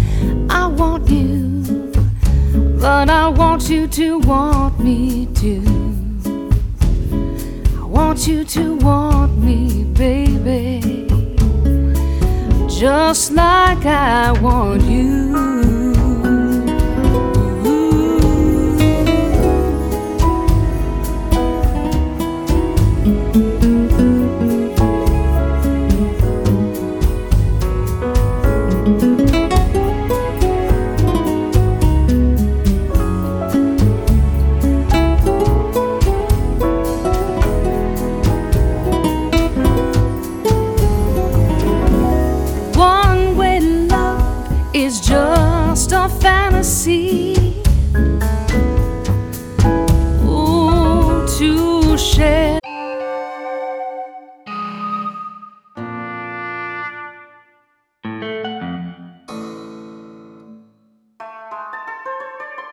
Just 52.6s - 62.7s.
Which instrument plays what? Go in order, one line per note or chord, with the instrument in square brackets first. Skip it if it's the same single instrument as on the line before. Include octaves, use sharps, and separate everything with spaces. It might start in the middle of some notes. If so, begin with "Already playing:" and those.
[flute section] D4 C5 [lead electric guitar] G5 A5
[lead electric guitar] F#5
[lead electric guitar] F3 G#3 [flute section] D#6
[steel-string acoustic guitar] F2 A#2 [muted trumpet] D4
[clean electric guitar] A2
A3
F#5
F2
[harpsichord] A1 D3 D#5 C#6
[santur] A3
G#3
A5
A4
C5
C#5
D5
C6